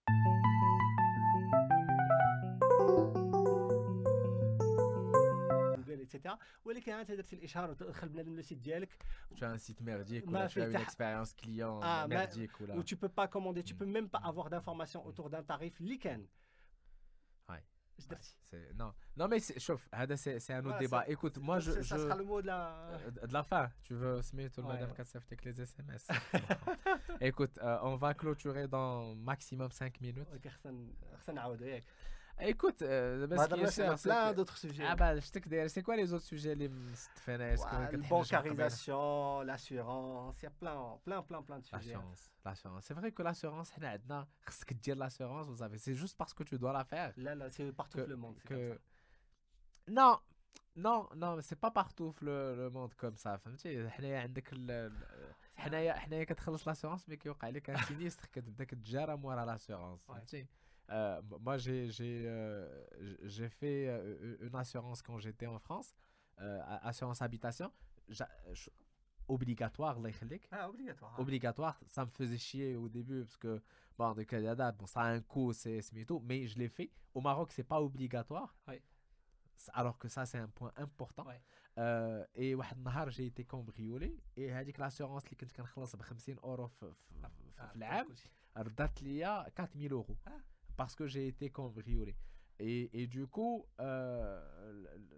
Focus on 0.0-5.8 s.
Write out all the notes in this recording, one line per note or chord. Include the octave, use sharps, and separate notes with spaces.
A2 A5
F#3
A2 B5
F#3
A2 B5
F#3 A5
A2
F#3
C3 E5
E3 G5
C3 G5
F#5
E3 E5
B2 F#5
F#3
B2 C5
B4
F#3 G4
F#4
A2 E4
F#3 F#4
A2 G4
B4
F#3
A2 B4
F#3
A2 C5
F#3
A2
F#3 A4
A2 B4
F#3
C3 C5
F#3
C3 E5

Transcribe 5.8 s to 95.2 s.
Google, etc. Ou les clients, tu as un site merdique, tu as une expérience client ah, merdique. Ou tu peux pas commander, tu peux mm. même pas avoir d'informations mm. autour d'un tarif lichen. Non, non mais chauffe, c'est un autre débat. Écoute, moi je. Ça sera le mot de la. Euh, de la fin. Tu veux se mettre le madame avec les SMS. Écoute, euh, on va clôturer dans maximum 5 minutes. Écoute, euh, bah, plein d'autres sujets. Ah bah, je te c'est quoi les autres sujets les La bancarisation, l'assurance, il y a plein, plein, plein, plein de sujets. L'assurance, l'assurance. C'est vrai que l'assurance, l'assurance, vous savez, c'est juste parce que tu dois la faire. Là, là, c'est partout le monde. Que... Non, non non c'est pas partout le, le monde comme ça فهمتي حنايا عندك حنايا حنايا كتخلص لاسيورونس مي كيوقع لك ان سينيستر كتبدا كتجارى مورا لاسيورونس فهمتي Euh, moi, j'ai euh, fait euh, une assurance quand j'étais en France, euh, assurance habitation, obligatoire, ah, obligatoire, hein. obligatoire. Ça me faisait chier au début parce que, bon, de Canada, bon, ça a un coût, c'est mytho, mais je l'ai fait. Au Maroc, c'est pas obligatoire. Oui. Alors que ça, c'est un point important. Ouais. Euh, et un j'ai été cambriolé. Et avec l'assurance qui était 50 euros, 4000 euros. Parce que j'ai été cambriolé. Et, et, du coup, euh,